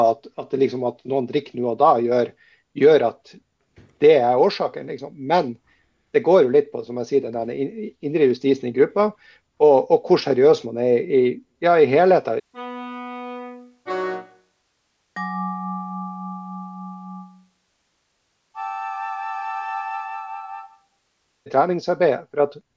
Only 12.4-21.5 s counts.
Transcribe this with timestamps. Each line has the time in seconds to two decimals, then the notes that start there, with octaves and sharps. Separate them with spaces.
12.55 B3
13.87 A#2 F#3 D4 D#4 F#4
15.16 F#3 G#5 D6
18.56 G5 A5 D6 E6